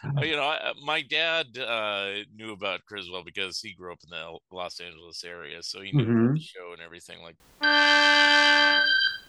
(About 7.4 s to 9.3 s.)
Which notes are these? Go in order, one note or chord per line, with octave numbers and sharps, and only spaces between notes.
D4 G6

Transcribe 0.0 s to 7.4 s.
uh, you know my dad uh, knew about Criswell because he grew up in the Los Angeles area, so he knew mm-hmm. the show and everything like